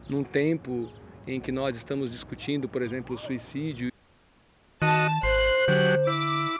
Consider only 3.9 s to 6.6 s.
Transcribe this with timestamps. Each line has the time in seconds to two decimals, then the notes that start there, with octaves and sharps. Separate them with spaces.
4.82 D#3 F#4 D#5 A5
5.23 G#1 C5 C6 F#6
5.68 D3 F#3 G4
6.07 E4 D6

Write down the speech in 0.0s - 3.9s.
num tempo em que nós estamos discutindo, por exemplo, o suicídio